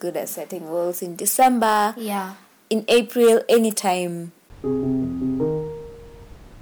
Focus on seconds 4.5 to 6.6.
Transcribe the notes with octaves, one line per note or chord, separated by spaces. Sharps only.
C3 G#4
C3
F2
C3
D#3 A#4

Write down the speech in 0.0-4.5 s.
good as setting goals in December. Yeah. In April, any time